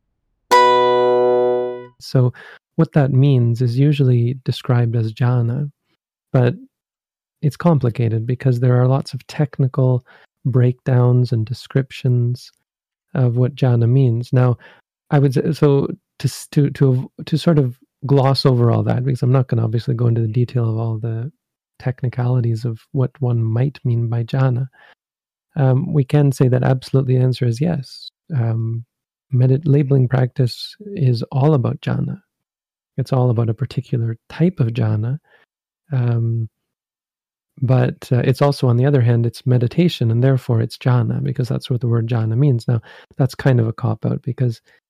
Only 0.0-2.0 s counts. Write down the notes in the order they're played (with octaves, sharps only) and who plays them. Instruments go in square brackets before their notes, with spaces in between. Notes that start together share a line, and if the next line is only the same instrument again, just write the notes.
[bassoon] B2 [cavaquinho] B4 B5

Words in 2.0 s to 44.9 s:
So what that means is usually described as jhana, but it's complicated because there are lots of technical breakdowns and descriptions of what jhana means. Now, I would say so to to to to sort of gloss over all that because I'm not going to obviously go into the detail of all the technicalities of what one might mean by jhana. Um, we can say that absolutely the answer is yes. Um, medit- labeling practice is all about jhana. It's all about a particular type of jhana. Um, but uh, it's also, on the other hand, it's meditation, and therefore it's jhana, because that's what the word jhana means. Now, that's kind of a cop out because